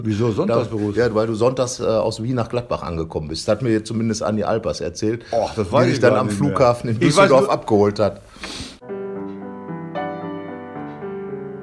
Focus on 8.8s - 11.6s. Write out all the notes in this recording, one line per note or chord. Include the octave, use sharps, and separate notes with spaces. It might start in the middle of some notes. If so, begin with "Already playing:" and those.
Already playing: C#2 B2 B3
G3
G2
B3
E3
G2 D5 F#5
G2
B3
D2
G3
C#3